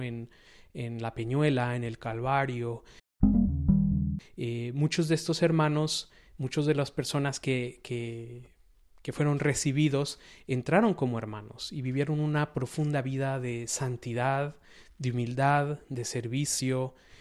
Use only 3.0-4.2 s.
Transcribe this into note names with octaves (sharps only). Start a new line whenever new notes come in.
F1 G#3 C4
G3 A#3
D#2 C#3
F1 D#3 G3
D#2 C#3